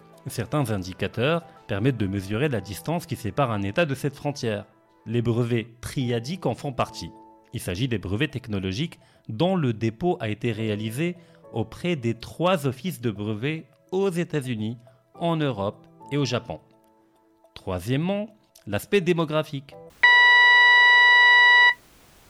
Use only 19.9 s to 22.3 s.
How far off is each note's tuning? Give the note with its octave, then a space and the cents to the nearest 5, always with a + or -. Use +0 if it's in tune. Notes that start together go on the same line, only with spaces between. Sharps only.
B5 -20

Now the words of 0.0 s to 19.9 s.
Certains indicateurs permettent de mesurer la distance qui sépare un État de cette frontière. Les brevets triadiques en font partie. Il s'agit des brevets technologiques dont le dépôt a été réalisé auprès des trois offices de brevets aux États-Unis, en Europe et au Japon. Troisièmement, l'aspect démographique